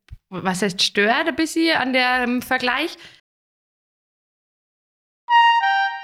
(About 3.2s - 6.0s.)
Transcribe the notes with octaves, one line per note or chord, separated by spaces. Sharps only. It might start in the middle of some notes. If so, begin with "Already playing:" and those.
A#5
G5